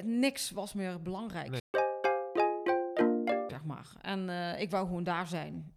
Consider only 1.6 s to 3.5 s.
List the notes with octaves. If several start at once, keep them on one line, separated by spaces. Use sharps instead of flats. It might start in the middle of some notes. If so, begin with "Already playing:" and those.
G4 C5 D#5 G#5
G4 C5 F5 G#5
F4 G#4 D#5 G#5
F4 C5 G5
A#3 D4 F4 A#4 D#5
G4 D5 F5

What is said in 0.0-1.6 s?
niks was meer belangrijk, Nee.